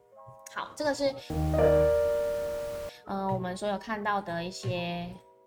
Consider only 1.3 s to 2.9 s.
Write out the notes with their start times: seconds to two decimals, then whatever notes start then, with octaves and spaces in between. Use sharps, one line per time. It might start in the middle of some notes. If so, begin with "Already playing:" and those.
Already playing: D#2 D#3 A#3
1.53 D#5
1.58 A#4 D5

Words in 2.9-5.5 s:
呃我们所有看到的一些